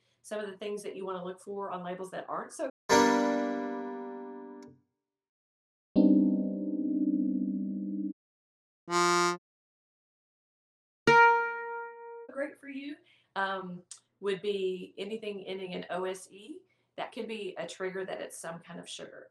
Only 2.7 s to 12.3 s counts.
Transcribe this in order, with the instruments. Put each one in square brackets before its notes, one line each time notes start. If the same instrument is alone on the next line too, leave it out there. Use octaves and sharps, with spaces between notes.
[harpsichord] G3 A#3 B3 D4
[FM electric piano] G3 B3 C4 D4 D#4
[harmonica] F3
[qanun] A#4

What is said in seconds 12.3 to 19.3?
great for you um, would be anything ending in OSE. That can be a trigger that it's some kind of sugar.